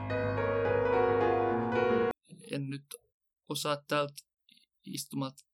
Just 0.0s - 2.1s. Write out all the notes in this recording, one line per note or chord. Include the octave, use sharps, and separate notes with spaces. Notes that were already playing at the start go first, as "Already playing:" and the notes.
Already playing: G#1
B4 D#5
G#1
A#4 C#5
G#1 G#4 B4
B4
F#4 A#4
G#1
F4 G#4
A#2
B4
F#4 A#4
G#3